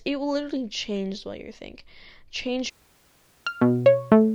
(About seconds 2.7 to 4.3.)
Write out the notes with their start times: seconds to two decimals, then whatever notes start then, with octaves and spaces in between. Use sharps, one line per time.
3.46 F6
3.61 B2
3.86 C#5
4.12 A3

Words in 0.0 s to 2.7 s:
it will literally change way you think. Change